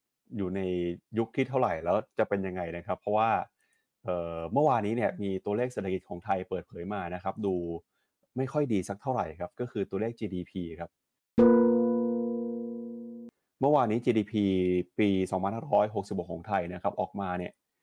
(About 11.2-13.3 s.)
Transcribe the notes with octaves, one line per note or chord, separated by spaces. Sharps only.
A#3 F4 A#4 B4